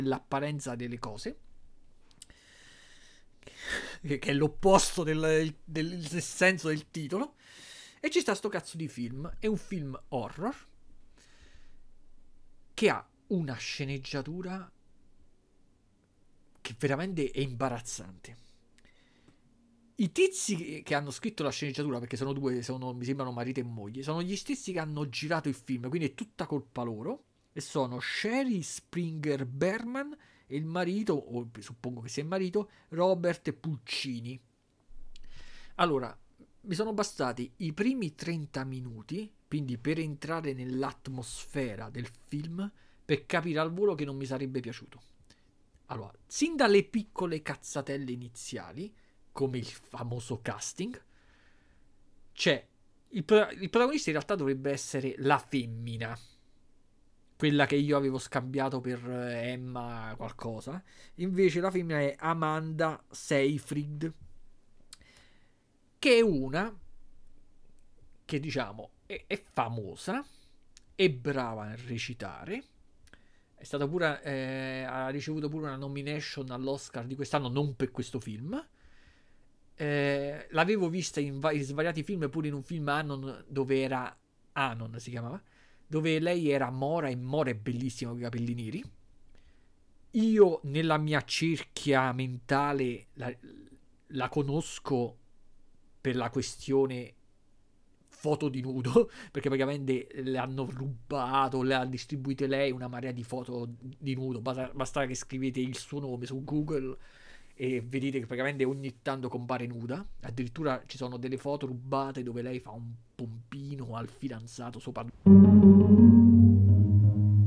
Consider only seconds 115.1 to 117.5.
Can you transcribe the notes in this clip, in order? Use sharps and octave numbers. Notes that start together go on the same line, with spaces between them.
G2 G3
G#3
G2 G3
G#3
G2 A#3
G2
G#2
G#2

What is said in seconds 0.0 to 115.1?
è l'apparenza delle cose, che è l'opposto del, del, del senso del titolo, e ci sta sto cazzo di film. È un film horror che ha una sceneggiatura che veramente è imbarazzante i tizi che hanno scritto la sceneggiatura, perché sono due, sono, mi sembrano marito e moglie, sono gli stessi che hanno girato il film, quindi è tutta colpa loro. E sono Sherry Springer Berman e il marito, o suppongo che sia il marito, Robert Pulcini. Allora, mi sono bastati i primi 30 minuti, quindi per entrare nell'atmosfera del film, per capire al volo che non mi sarebbe piaciuto. Allora, sin dalle piccole cazzatelle iniziali, come il famoso casting, c'è il, il protagonista in realtà dovrebbe essere la femmina, quella che io avevo scambiato per eh, Emma qualcosa. Invece la femmina è Amanda Seyfried, che è una che diciamo è, è famosa, è brava a recitare. È stata pure, eh, ha ricevuto pure una nomination all'Oscar di quest'anno, non per questo film eh, l'avevo vista in, va- in, svariati film, pure in un film Anon dove era Anon si chiamava, dove lei era Mora e Mora è bellissima con i capelli neri. Io nella mia cerchia mentale la, la conosco per la questione foto di nudo, perché praticamente le hanno rubato, le ha distribuite lei una marea di foto di nudo, basta, basta che scrivete il suo nome su Google e vedete che praticamente ogni tanto compare nuda. Addirittura ci sono delle foto rubate dove lei fa un pompino al fidanzato sopra ad